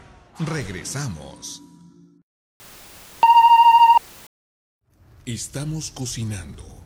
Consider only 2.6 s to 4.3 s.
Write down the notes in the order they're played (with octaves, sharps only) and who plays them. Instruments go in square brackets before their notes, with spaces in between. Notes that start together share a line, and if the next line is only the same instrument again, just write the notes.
[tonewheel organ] A#5